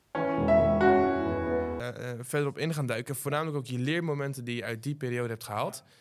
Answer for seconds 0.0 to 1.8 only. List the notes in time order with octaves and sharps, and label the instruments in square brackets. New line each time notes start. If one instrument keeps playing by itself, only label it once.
[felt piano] E3 [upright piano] C#4
[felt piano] E1
[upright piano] E5
[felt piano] E1
[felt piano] C#4 [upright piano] F#4
[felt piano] E4
E2
B3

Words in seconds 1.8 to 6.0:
verder op in gaan duiken. Voornamelijk ook je leermomenten die je uit die periode hebt gehaald.